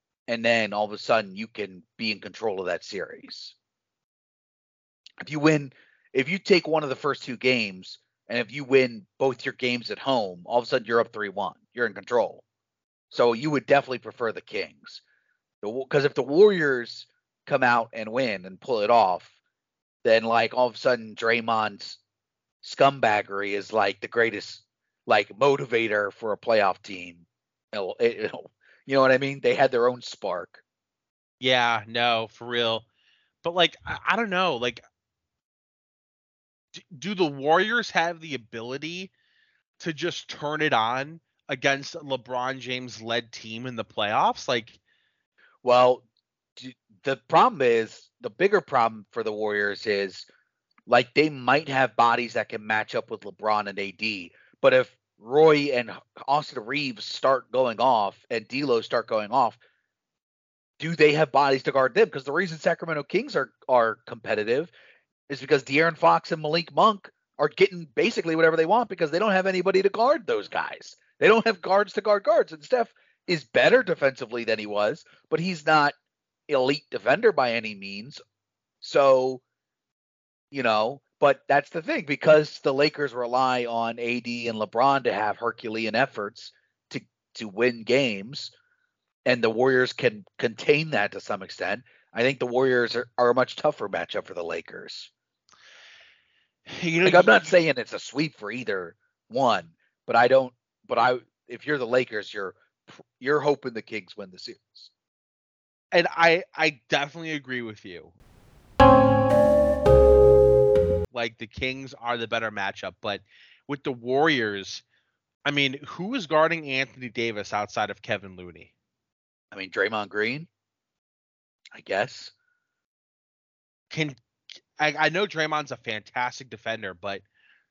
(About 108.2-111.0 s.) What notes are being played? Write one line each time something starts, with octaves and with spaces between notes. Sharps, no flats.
A2 D3 C4 C#4 G#5
D2 D#4 D5
C2 G#4 C5
F2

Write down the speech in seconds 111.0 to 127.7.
Like the Kings are the better matchup, but with the Warriors, I mean, who is guarding Anthony Davis outside of Kevin Looney? I mean, Draymond Green, I guess. Can I, I know Draymond's a fantastic defender, but